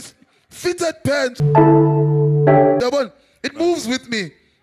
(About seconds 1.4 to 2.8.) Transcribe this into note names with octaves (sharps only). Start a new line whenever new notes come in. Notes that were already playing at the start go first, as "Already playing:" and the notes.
Already playing: D3
E4 A4 E5 A5
D4 G4 C#5 E5 G5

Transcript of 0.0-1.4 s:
It's fitted pants.